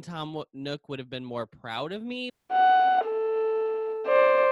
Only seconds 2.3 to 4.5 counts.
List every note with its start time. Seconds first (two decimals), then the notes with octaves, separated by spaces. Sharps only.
2.52 F#5
3.06 A4
4.07 C5 D5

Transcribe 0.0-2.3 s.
Tom Nook would have been more proud of me,